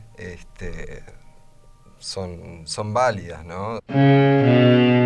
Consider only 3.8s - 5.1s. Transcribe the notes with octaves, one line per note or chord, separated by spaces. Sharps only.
C#3
B2